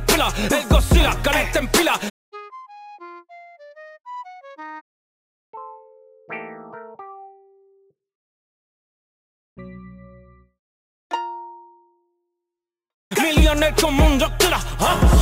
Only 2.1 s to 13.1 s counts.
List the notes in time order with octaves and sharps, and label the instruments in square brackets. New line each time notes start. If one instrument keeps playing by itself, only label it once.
[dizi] G#4
C6
G#5
F4
F5
D5
D#5
B5
F#5
C#5
D#4
[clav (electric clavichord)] A4 C5
E3 A3 A#3 D#4 G4 A4
A3 A#4
G4
[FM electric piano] C2 B2 F#3 C#5 D6 B6
[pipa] F4 A#5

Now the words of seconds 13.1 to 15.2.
Millones como un Rockilla.